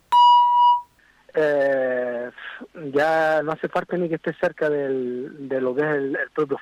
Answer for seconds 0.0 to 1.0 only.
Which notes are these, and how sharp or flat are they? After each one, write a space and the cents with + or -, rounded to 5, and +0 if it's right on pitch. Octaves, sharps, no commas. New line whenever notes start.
B5 -30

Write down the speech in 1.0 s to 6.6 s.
eh, ya no hace falta ni que esté cerca del, de lo que es el, propio